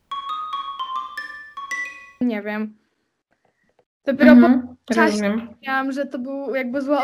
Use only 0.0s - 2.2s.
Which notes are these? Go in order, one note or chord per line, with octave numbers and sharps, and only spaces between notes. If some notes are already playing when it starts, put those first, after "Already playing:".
C#6
D#6
C#6
C6
D6
A6
C#6
B6
D#7